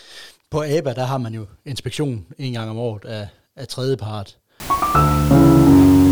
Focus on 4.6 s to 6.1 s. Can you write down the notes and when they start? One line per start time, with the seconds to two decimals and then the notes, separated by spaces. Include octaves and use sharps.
4.70 C#6
4.82 D6
4.94 D2 E6
5.31 C#3 E3
5.66 F#2